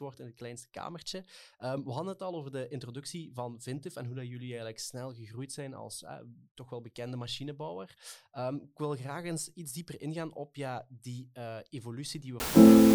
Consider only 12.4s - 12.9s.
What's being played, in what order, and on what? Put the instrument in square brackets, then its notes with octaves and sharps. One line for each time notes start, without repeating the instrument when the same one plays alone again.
[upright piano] A2 E3 A3 C4 E4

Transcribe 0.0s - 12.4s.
wordt in het kleinste kamertje. Um, we hadden het al over de introductie van Vintif en hoe dat jullie eigenlijk snel gegroeid zijn als eh, toch wel bekende machinebouwer. Um, ik wil graag eens iets dieper ingaan op ja, die uh, evolutie die we